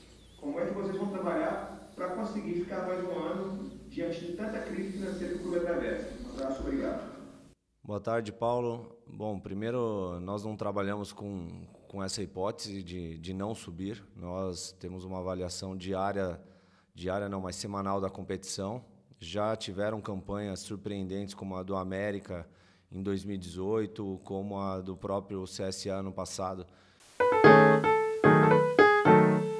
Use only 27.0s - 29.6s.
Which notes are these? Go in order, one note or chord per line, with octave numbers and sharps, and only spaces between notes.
B4
A4
D#3 A3 C#4 G#4
A4
D#3 F#3 A3 G#4
A4
B4
G#4
D#3 F#3 A3 A4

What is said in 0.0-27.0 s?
Como é que vocês vão trabalhar para conseguir ficar mais um ano diante de tanta crise financeira que o clube atravessa? Um abraço, obrigado. Boa tarde, Paulo. Bom, primeiro, nós não trabalhamos com, com essa hipótese de, de não subir. Nós temos uma avaliação diária, diária não, mas semanal da competição. Já tiveram campanhas surpreendentes como a do América em 2018, como a do próprio CSA ano passado,